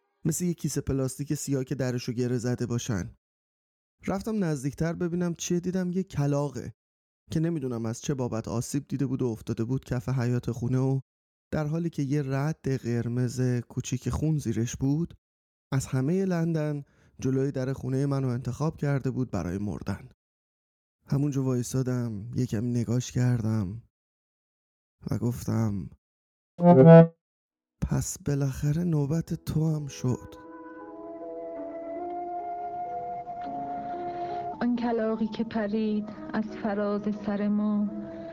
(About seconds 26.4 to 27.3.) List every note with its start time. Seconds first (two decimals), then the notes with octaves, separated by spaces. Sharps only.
26.61 F3
26.71 C3
26.81 E3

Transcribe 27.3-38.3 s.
پس بالاخره نوبت تو هم شد. آن کلاقی که پرید از فراز سر ما